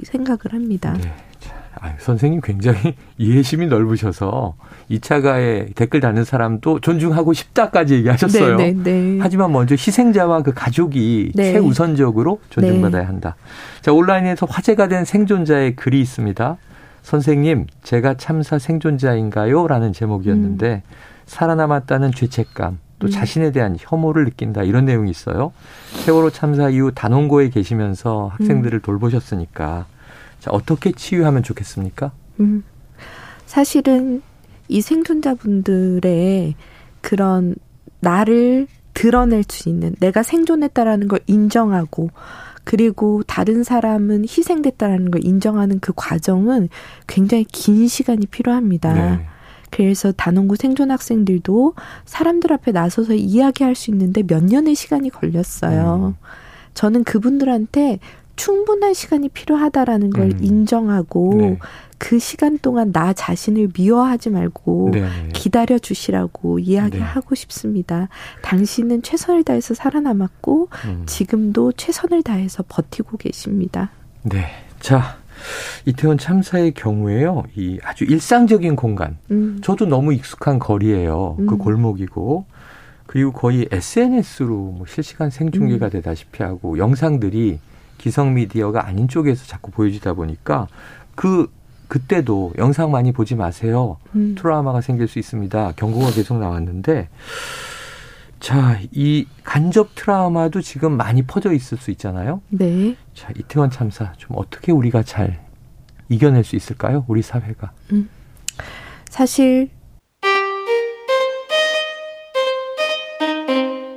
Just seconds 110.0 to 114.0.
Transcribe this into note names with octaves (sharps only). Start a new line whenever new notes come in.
G4
A#4
C5
D#5
C5
D#5
D#4
C4